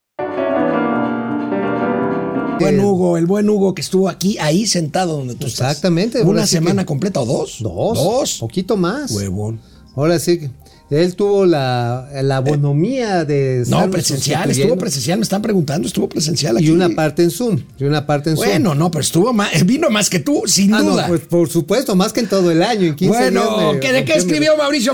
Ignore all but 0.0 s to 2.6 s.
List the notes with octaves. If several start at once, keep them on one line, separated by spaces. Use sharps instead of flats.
G2 D3 D4 F#4
C#4 E4
C#4
G2 E3 B3 D4
A#3
C#2 B2
G2 D3
G3
E2 B2 A#3
G3 B3
D2 C#3 E3
C#3 E3 A#3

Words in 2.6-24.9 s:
buen Hugo, el buen Hugo que estuvo aquí, ahí sentado donde tú estás. Exactamente, Una semana que- completa o dos. Dos. Dos. Poquito más. Huevón. Ahora sí él tuvo la, la bonomía de. No, presencial, estuvo presencial, me están preguntando, estuvo presencial aquí. Y una parte en Zoom. Y una parte en Zoom. Bueno, no, pero estuvo más, vino más que tú, sin Ah, no, duda. pues por supuesto, más que en todo el año. En 15 bueno, días me- ¿qué- ¿de qué escribió Mauricio